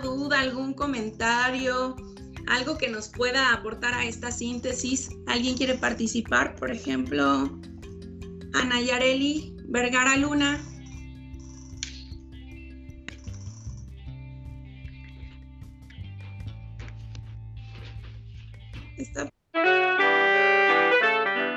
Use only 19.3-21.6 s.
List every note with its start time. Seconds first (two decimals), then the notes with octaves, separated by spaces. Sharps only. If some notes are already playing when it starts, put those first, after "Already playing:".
19.55 E4
19.63 C#3 F#4
19.97 E3 G3 B3 D4 G4
20.32 C#3
20.66 E3 B3 D4
20.91 B4
21.01 C#3 A3 A4
21.24 G3 G4
21.35 E3 B3 D4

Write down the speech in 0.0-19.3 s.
duda, algún comentario, algo que nos pueda aportar a esta síntesis? ¿Alguien quiere participar? Por ejemplo, Ana Yareli Vergara Luna. Está